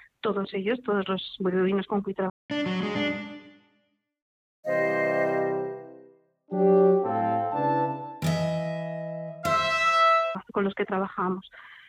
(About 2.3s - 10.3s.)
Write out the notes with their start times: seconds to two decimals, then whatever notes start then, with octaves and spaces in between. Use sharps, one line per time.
2.51 D4
2.66 F#3
2.83 G#3
2.95 D4
4.65 C3 E3 G3 C5 D#5 F5
6.51 F#3 D4 G4
7.03 A2 C4 A4 F5
7.52 C#3 D4 E4 B4 A5
8.22 E3 D#5 E5
9.45 C5 E5